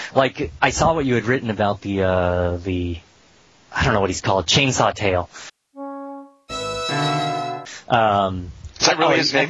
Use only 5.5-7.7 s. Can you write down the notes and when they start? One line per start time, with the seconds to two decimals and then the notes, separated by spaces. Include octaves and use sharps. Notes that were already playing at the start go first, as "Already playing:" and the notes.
5.73 C#4
6.50 G#1 B4 E5 E6
6.89 B2 D3 D#3 F5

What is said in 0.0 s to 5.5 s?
Like I saw what you had written about the uh, the I don't know what he's called chainsaw tail.